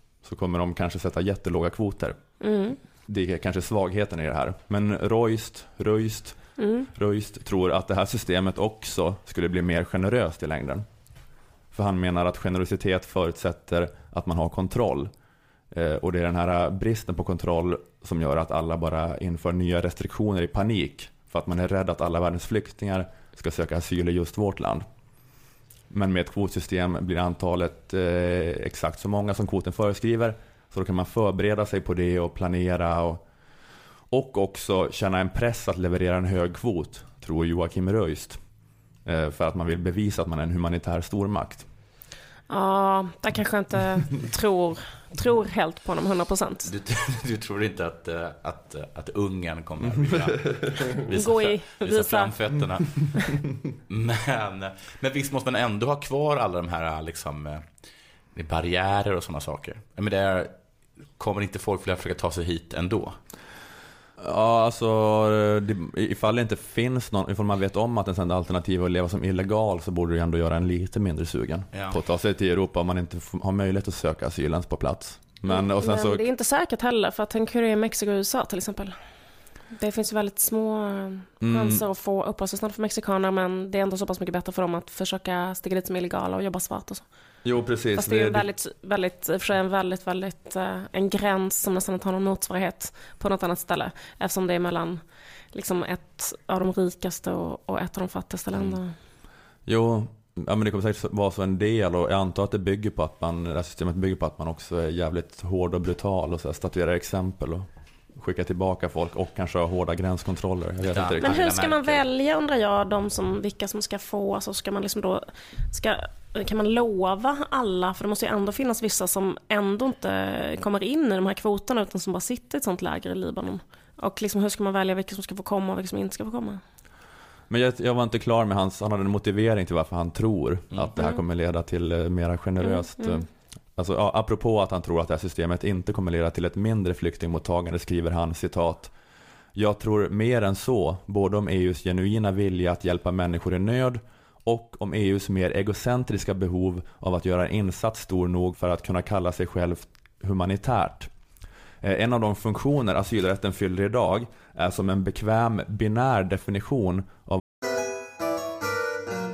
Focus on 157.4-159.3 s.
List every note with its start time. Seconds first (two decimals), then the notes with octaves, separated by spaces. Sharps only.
157.63 C3 B3 B4
157.78 G#5
158.20 E3 D5
158.37 C#5
158.61 D4 A#4 B4 D5
159.07 A#2 F#3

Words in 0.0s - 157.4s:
så kommer de kanske sätta jättelåga kvoter. Mm. Det är kanske svagheten i det här. Men Royst, Röist, Mm. Röist tror att det här systemet också skulle bli mer generöst i längden. För han menar att generositet förutsätter att man har kontroll. Eh, och det är den här bristen på kontroll som gör att alla bara inför nya restriktioner i panik. För att man är rädd att alla världens flyktingar ska söka asyl i just vårt land. Men med ett kvotsystem blir antalet eh, exakt så många som kvoten föreskriver. Så då kan man förbereda sig på det och planera och, och också känna en press att leverera en hög kvot, tror Joakim Röist. Eh, för att man vill bevisa att man är en humanitär stormakt. Ja, där kanske jag inte tror, tror helt på honom 100%. Du, du tror inte att, eh, att, att Ungern kommer att vilja visa, Gå i, visa visa. framfötterna? Men, men visst måste man ändå ha kvar alla de här liksom, eh, barriärer och sådana saker. Men det är, kommer inte folk vilja försöka ta sig hit ändå? Ja, alltså det, ifall det inte finns någon, ifall man vet om att en sån alternativ är att leva som illegal så borde det ju ändå göra en lite mindre sugen Ja. på att ta sig till Europa om man inte har möjlighet att söka asyl ens på plats. Men, och sen Men så, det är inte säkert heller, för tänk hur det är i Mexiko och USA till exempel. Det finns väldigt små eh, chanser att få uppehållstillstånd för mexikaner, men det är ändå så pass mycket bättre för dem att försöka stiga dit som illegala och jobba svart och så. Jo precis. Fast det är ju väldigt, väldigt, och för en väldigt, väldigt, eh, en gräns som nästan inte har någon motsvarighet på något annat ställe. Eftersom det är mellan liksom ett av de rikaste och, och ett av de fattigaste länderna. Jo, ja, men det kommer säkert vara så en del och jag antar att det bygger på att man, det här systemet bygger på att man också är jävligt hård och brutal och så här, statuerar exempel och skickar tillbaka folk och kanske har hårda gränskontroller. Jag vet Ja. inte Men hur ska man välja undrar jag, de som, vilka som ska få, alltså ska man liksom då, ska, kan man lova alla, för det måste ju ändå finnas vissa som ändå inte kommer in i de här kvoterna utan som bara sitter i ett sånt läger i Libanon. Och liksom hur ska man välja vilka som ska få komma och vilka som inte ska få komma? Men jag, jag var inte klar med hans, han hade en motivering till varför han tror att det här kommer leda till eh, mera generöst. Mm, mm. Alltså, ja, apropå att han tror att det här systemet inte kommer leda till ett mindre flyktingmottagande skriver han citat Jag tror mer än så, både om EUs genuina vilja att hjälpa människor i nöd och om EUs mer egocentriska behov av att göra en insats stor nog för att kunna kalla sig själv humanitärt. Eh, en av de funktioner asylrätten fyller idag är som en bekväm binär definition av